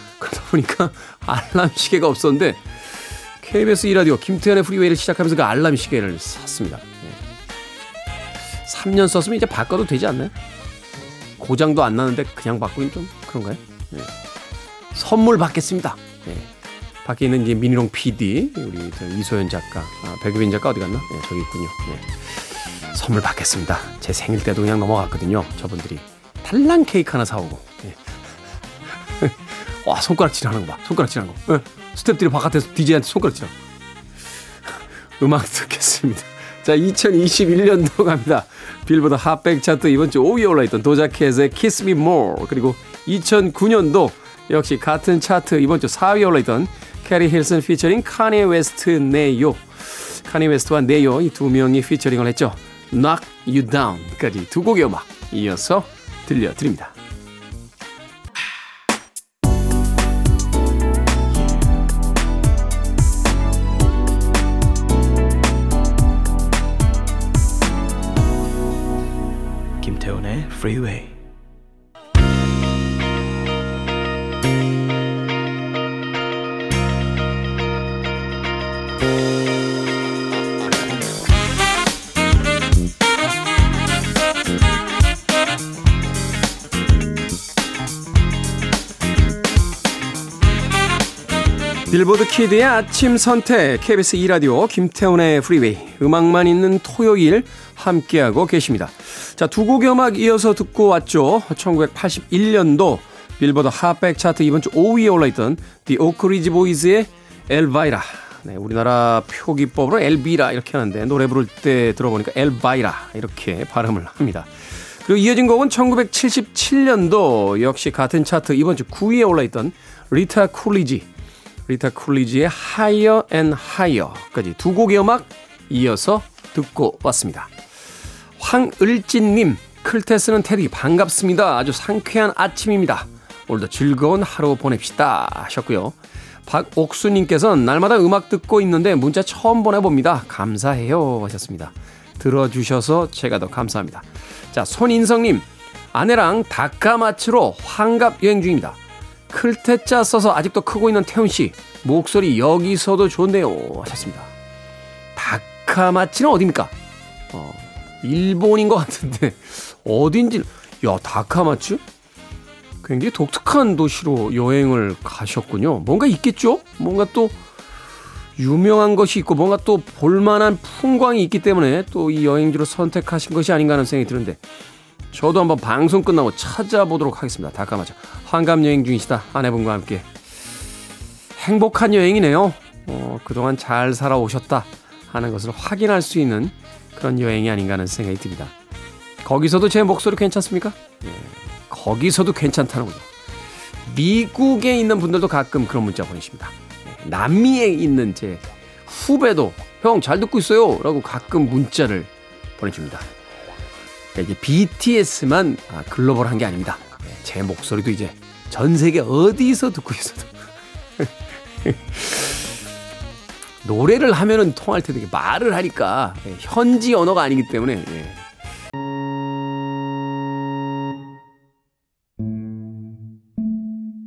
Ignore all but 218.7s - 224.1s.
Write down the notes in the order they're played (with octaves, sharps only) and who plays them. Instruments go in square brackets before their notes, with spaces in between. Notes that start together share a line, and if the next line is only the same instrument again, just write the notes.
[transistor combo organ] C#3 A#5
[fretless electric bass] A2
A3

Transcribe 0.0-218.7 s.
그러다 보니까 알람 시계가 없었는데 KBS 2라디오 김태현의 프리웨이를 시작하면서 그 알람 시계를 샀습니다. 예. 3년 썼으면 이제 바꿔도 되지 않나요? 고장도 안 나는데 그냥 바꾸긴 좀 그런가요? 네. 선물 받겠습니다. 네. 밖에 있는 이제 미니롱 PD, 우리 이소연 작가, 아, 백유빈 작가 어디 갔나? 네, 저기 있군요. 네. 선물 받겠습니다. 제 생일 때도 그냥 넘어갔거든요. 저분들이. 탈란 케이크 하나 사오고. 네. 와, 손가락질 하는 거 봐. 손가락질 하는 거. 네. 스탭들이 바깥에서 DJ한테 손가락질 하고. 음악 듣겠습니다. 자, 2021년도 갑니다. 빌보드 Hot백 차트 이번 주 5위에 올라있던 도자 캣의 Kiss Me More 그리고 2009년도 역시 같은 차트 이번 주 4위에 올라있던 케리 힐슨 피처링 카니 웨스트 네요 카니 웨스트와 네요 이 두 명이 피처링을 했죠. Knock You Down까지 두 곡의 음악 이어서 들려드립니다. Freeway 빌보드 키드의 아침 선택 KBS 2라디오 김태훈의 프리웨이 음악만 있는 토요일 함께하고 계십니다. 자, 두 곡의 음악 이어서 듣고 왔죠. 1981년도 빌보드 Hot백 차트 이번 주 5위에 올라있던 The 오크리지 보이즈의 엘바이라. 네, 우리나라 표기법으로 엘비라 이렇게 하는데 노래 부를 때 들어보니까 엘바이라 이렇게 발음을 합니다. 그리고 이어진 곡은 1977년도 역시 같은 차트 이번 주 9위에 올라있던 리타 쿨리지 리타 쿨리지의 Higher and Higher까지 두 곡의 음악 이어서 듣고 왔습니다. 황을진님, 클테스는 테디 반갑습니다. 아주 상쾌한 아침입니다. 오늘도 즐거운 하루 보냅시다 하셨고요. 박옥수님께서는 날마다 음악 듣고 있는데 문자 처음 보내봅니다. 감사해요 하셨습니다. 들어주셔서 제가 더 감사합니다. 자, 손인성님, 아내랑 다카마츠로 환갑 여행 중입니다. 클테짜 써서 아직도 크고 있는 태훈 씨 목소리 여기서도 좋네요 하셨습니다. 다카마치는 어디입니까? 어, 일본인 것 같은데 어딘지 야 다카마츠? 굉장히 독특한 도시로 여행을 가셨군요. 뭔가 있겠죠? 뭔가 또 유명한 것이 있고 뭔가 또 볼만한 풍광이 있기 때문에 또 이 여행지로 선택하신 것이 아닌가 하는 생각이 드는데 저도 한번 방송 끝나고 찾아보도록 하겠습니다. 다까마자 환갑 여행 중이시다 아내분과 함께 행복한 여행이네요. 어, 그동안 잘 살아오셨다 하는 것을 확인할 수 있는 그런 여행이 아닌가 하는 생각이 듭니다. 거기서도 제 목소리 괜찮습니까? 예, 거기서도 괜찮다는 거죠. 미국에 있는 분들도 가끔 그런 문자 보내십니다. 예, 남미에 있는 제 후배도 형 잘 듣고 있어요 라고 가끔 문자를 보내줍니다. 이제 BTS만 아, 글로벌한 게 아닙니다. 네, 제 목소리도 이제 전 세계 어디서 듣고 있어도 노래를 하면은 통할 텐데 말을 하니까 예, 현지 언어가 아니기 때문에 예,